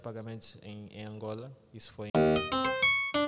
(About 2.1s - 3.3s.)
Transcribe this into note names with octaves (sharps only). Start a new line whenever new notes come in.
D#2
D#5
C4
C5
C#6
D4